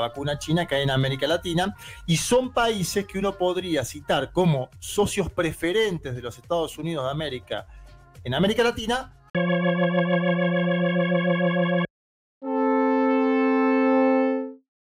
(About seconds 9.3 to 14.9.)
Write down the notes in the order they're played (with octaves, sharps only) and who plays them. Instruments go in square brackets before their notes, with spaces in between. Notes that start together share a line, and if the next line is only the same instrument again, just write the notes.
[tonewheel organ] F3 C#5
[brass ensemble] C4 A4